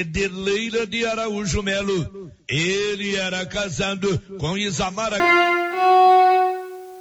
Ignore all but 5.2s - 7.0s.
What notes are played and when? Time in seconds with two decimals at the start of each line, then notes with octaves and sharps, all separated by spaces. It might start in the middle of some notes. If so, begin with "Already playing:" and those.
Already playing: F4
5.73 F#4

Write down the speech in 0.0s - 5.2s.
de Leila de Araújo Melo. Ele era casado com Isamara